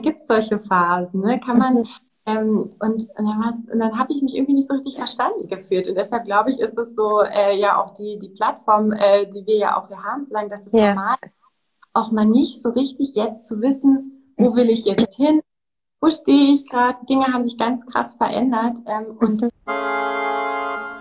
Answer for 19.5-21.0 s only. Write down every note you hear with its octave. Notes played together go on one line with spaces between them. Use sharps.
A3 C#4 G#4 F5 C6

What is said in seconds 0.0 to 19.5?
Gibt es solche Phasen? Ne? Kann man mhm. Ähm, und, und dann, dann habe ich mich irgendwie nicht so richtig verstanden gefühlt. Und deshalb glaube ich, ist es so äh, ja auch die, die Plattform, äh, die wir ja auch hier haben, zu sagen, dass es ja. normal ist, auch mal nicht so richtig jetzt zu wissen, wo will ich jetzt hin, wo stehe ich gerade? Dinge haben sich ganz krass verändert ähm, und mhm.